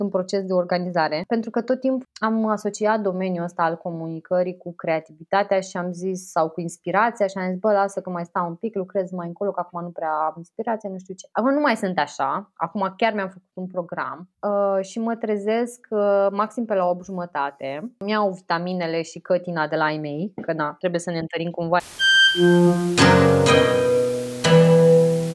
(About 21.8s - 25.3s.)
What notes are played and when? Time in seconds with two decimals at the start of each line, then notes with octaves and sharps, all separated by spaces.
21.99 G6
22.37 F3
22.98 F#2 C#3 F#3 C4 D4 A#4
23.46 B2 E4 D#5 G5
24.44 E3 G3 E4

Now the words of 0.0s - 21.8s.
în proces de organizare, pentru că tot timpul am asociat domeniul ăsta al comunicării cu creativitatea și am zis, sau cu inspirația și am zis, bă, lasă că mai stau un pic, lucrez mai încolo, că acum nu prea am inspirație, nu știu ce. Acum nu mai sunt așa, acum chiar mi-am făcut un program uh, și mă trezesc uh, maxim pe la 8 jumătate. Mi-au vitaminele și cătina de la ai mei, că na, trebuie să ne întărim cumva